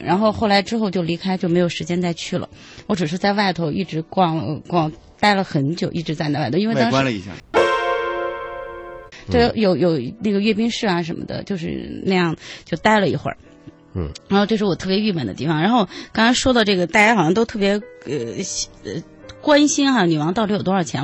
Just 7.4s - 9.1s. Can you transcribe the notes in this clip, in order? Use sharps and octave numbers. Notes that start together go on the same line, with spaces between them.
F4 A4 A#4 C5 C#5